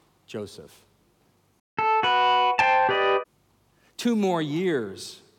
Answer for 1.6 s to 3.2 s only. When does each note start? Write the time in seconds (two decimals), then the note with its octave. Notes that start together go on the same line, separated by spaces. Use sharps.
1.79 A4
2.03 F#4 B4
2.59 C5 G5 A5
2.89 G4 B4 D5 D#5